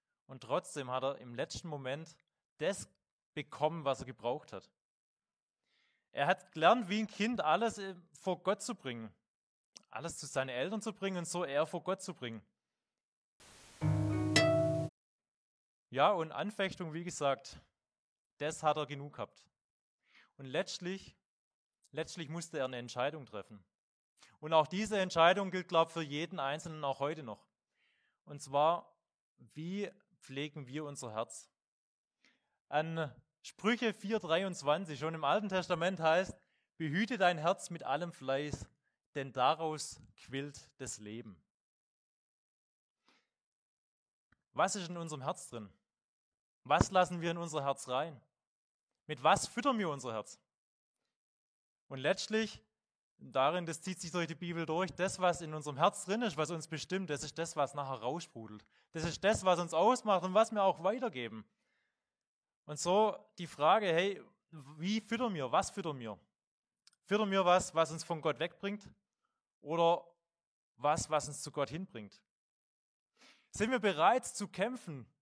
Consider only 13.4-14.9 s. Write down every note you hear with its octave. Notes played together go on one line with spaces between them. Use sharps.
D2 G#2 D#3
F#4 D#5 D#6
B2 E5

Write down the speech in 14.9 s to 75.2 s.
Ja, und Anfechtung, wie gesagt, das hat er genug gehabt. Und letztlich, letztlich musste er eine Entscheidung treffen. Und auch diese Entscheidung gilt, glaube ich, für jeden Einzelnen auch heute noch. Und zwar, wie pflegen wir unser Herz? An Sprüche 4,23, schon im Alten Testament heißt, behüte dein Herz mit allem Fleiß, denn daraus quillt das Leben. Was ist in unserem Herz drin? Was lassen wir in unser Herz rein? Mit was füttern wir unser Herz? Und letztlich darin, das zieht sich durch die Bibel durch, das, was in unserem Herz drin ist, was uns bestimmt, das ist das, was nachher raussprudelt. Das ist das, was uns ausmacht und was wir auch weitergeben. Und so die Frage, hey, wie füttern wir, was füttern wir? Füttern wir was, was uns von Gott wegbringt? Oder was, was uns zu Gott hinbringt? Sind wir bereit zu kämpfen?